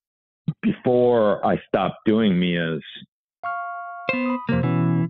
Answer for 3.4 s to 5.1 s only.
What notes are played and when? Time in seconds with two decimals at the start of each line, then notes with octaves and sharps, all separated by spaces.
3.44 F5 C#6 F6
4.09 B3 C5
4.26 B5 D#6
4.49 F2 C3 A#3 C5
4.63 B2 E3 B3 C#4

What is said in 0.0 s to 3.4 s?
before I stopped doing Miya's,